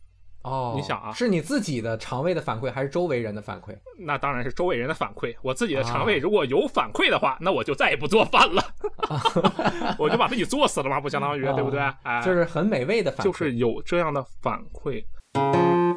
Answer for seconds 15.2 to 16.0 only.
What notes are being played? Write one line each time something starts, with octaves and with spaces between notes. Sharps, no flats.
C#3
F3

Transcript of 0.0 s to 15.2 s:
哦，你想啊，是你自己的肠胃的反馈，还是周围人的反馈？那当然是周围人的反馈。我自己的肠胃如果有反馈的话，那我就再也不做饭了，我就把自己作死了嘛，不相当于对不对？哎，就是很美味的反馈，就是有这样的反馈，